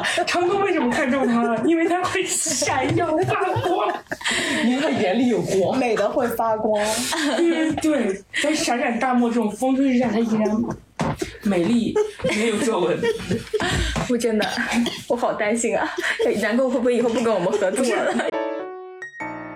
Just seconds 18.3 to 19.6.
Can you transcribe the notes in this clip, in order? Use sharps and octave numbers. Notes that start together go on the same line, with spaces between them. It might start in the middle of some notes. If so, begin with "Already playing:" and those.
D#4 E4 A4 C#5 D5 A5
F#4
A#6
A#1 D#4 A5 C#7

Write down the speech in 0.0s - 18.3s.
看中它了？因为它会闪耀发光。因为它眼里有光。美的会发光。嗯，对，在闪闪大漠这种风吹日晒，它依然美丽，没有皱纹。我真的，我好担心啊！然后会不会以后不跟我们合作了？